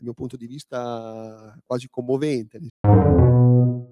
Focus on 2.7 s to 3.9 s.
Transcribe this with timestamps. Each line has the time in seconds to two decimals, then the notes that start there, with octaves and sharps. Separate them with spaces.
2.84 G#2
2.93 F#2
3.01 D3
3.10 F2
3.18 B2